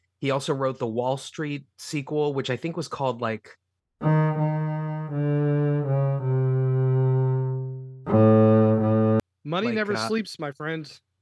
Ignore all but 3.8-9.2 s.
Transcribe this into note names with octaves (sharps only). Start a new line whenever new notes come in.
D#3
D#3
D3
C#3
C3
A2
A2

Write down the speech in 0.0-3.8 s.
He also wrote the Wall Street sequel, which I think was called like